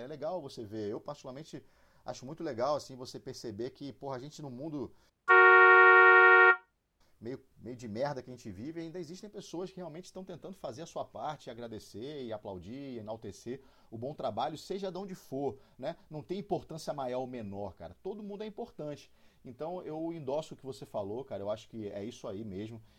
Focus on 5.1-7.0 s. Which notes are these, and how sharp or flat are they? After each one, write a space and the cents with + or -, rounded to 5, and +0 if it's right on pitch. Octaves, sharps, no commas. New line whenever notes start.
F#4 +0 A#4 +0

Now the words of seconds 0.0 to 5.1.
É legal você ver. Eu particularmente acho muito legal assim você perceber que, porra, a gente no mundo